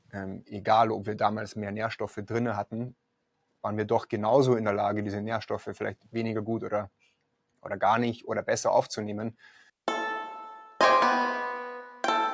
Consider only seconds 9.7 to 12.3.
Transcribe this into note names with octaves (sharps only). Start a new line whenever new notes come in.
A4
G4 G#4 C5 D#5
B3
A4 G5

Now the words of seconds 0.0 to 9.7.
Ähm, egal, ob wir damals mehr Nährstoffe drinne hatten, waren wir doch genauso in der Lage, diese Nährstoffe vielleicht weniger gut oder, oder gar nicht oder besser aufzunehmen.